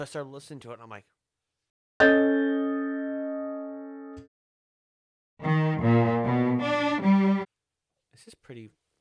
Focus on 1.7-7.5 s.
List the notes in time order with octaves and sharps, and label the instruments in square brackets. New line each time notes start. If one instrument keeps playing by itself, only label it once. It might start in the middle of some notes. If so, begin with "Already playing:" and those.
[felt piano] C#4 A4 D#5 G6 A6
[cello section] D#3
A#2
B2
D4
G3